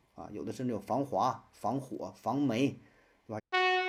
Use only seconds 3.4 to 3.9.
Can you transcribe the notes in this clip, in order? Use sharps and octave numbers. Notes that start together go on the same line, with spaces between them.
F#4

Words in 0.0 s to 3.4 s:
啊，有的甚至有防滑、防火、防霉，对吧？